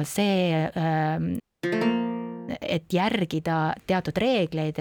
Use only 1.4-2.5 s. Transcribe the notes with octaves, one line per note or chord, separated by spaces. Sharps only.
F3
A3
A#3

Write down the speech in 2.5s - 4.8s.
et järgida teatud reegleid,